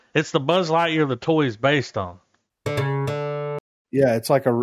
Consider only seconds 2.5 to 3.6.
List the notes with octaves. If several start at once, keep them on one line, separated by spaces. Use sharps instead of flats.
D3
C#3
D3